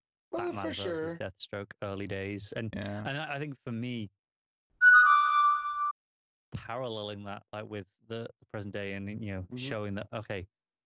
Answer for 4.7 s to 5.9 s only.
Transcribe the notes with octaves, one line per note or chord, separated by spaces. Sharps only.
F#6
D#6
D6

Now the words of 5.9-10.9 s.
paralleling that like with the, the present day and you know Mhm. showing that okay,